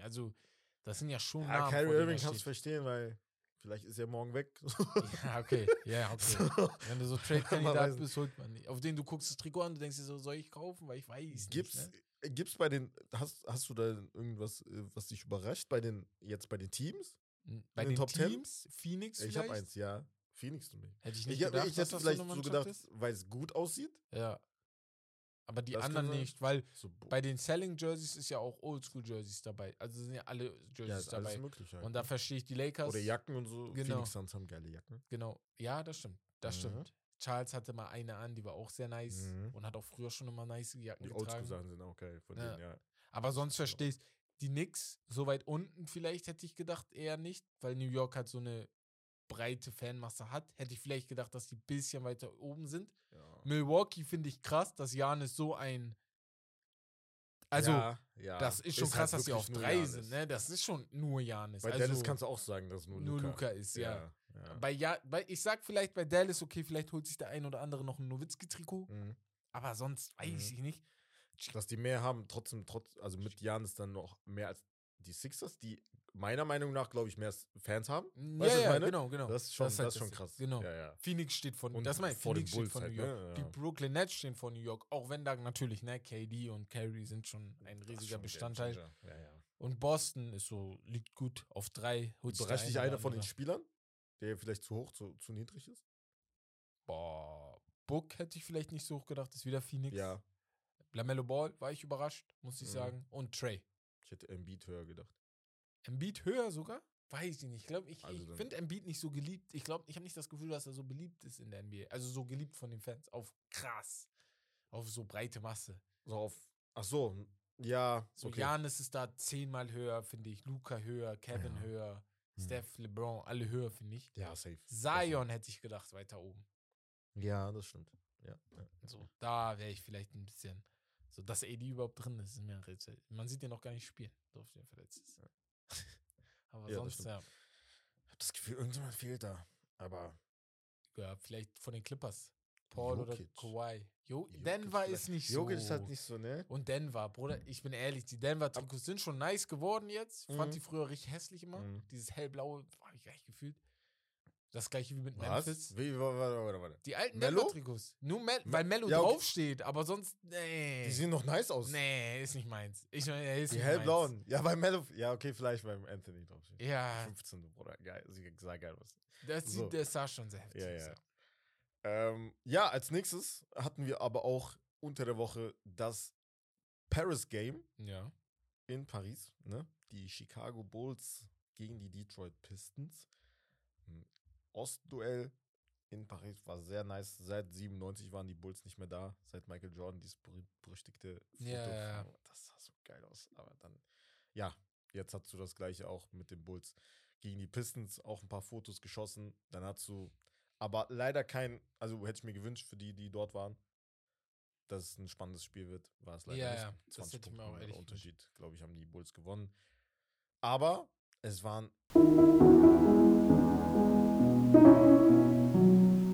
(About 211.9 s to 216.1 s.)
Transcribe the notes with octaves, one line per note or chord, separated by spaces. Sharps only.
D#3 E4
E4
E2 F#4
E4
G#3
E2
G#3
B2
D#4
C#4 E4
B2
F#3